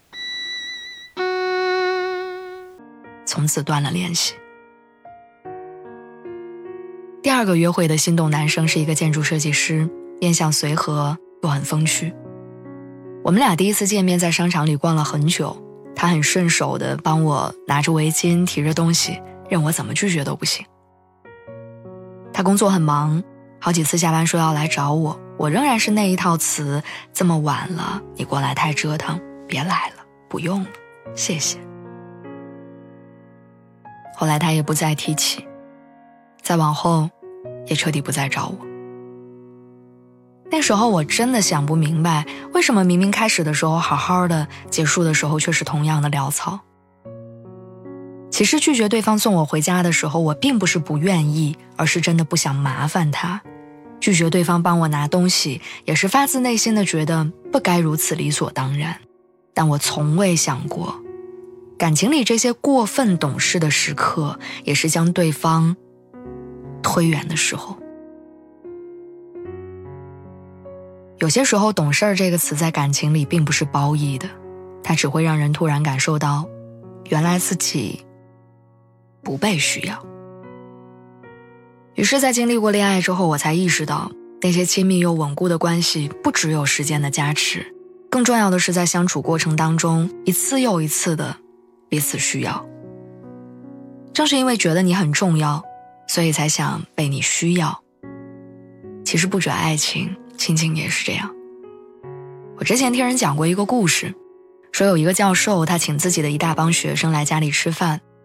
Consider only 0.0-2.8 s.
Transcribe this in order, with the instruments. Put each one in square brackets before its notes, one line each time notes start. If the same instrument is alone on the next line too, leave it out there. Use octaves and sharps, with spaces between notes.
[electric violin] B6
F#4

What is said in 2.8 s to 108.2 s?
从此断了联系。第二个约会的心动男生是一个建筑设计师，面相随和又很风趣。我们俩第一次见面在商场里逛了很久，他很顺手的帮我拿着围巾提着东西，任我怎么拒绝都不行。他工作很忙。好几次下班说要来找我，我仍然是那一套词。这么晚了，你过来太折腾，别来了，不用了，谢谢。后来他也不再提起，再往后，也彻底不再找我。那时候我真的想不明白，为什么明明开始的时候好好的，结束的时候却是同样的潦草。其实拒绝对方送我回家的时候，我并不是不愿意，而是真的不想麻烦他。拒绝对方帮我拿东西，也是发自内心的觉得不该如此理所当然。但我从未想过，感情里这些过分懂事的时刻，也是将对方推远的时候。有些时候，“懂事儿”这个词在感情里并不是褒义的，它只会让人突然感受到，原来自己不被需要。于是，在经历过恋爱之后，我才意识到，那些亲密又稳固的关系，不只有时间的加持，更重要的是在相处过程当中，一次又一次的彼此需要。正是因为觉得你很重要，所以才想被你需要。其实不止爱情，亲情也是这样。我之前听人讲过一个故事，说有一个教授，他请自己的一大帮学生来家里吃饭。